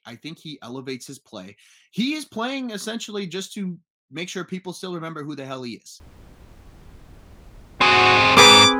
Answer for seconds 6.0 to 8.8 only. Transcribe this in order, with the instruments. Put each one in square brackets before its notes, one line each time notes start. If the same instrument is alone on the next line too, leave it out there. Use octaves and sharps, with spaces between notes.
[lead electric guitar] C4 G#4 [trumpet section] F#4
[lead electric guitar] G#2 [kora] C4 G#4 B4 [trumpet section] D6